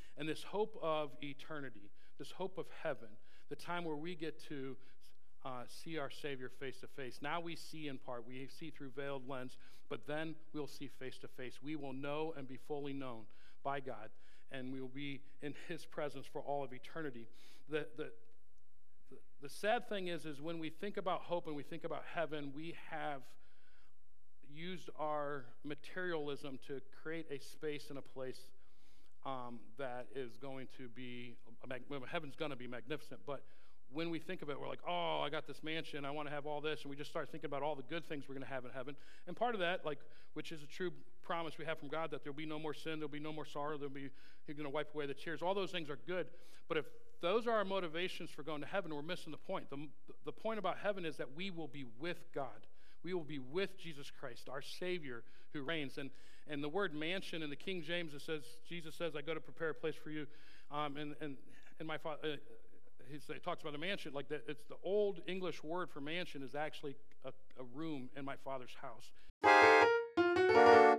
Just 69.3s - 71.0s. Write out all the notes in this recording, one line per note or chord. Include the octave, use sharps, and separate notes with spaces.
D#4 G4 G#4 C5 F5 G#5
A4
A#4
F4
F#4
A4
A#3 D4 F#4 A#4
A#4
A4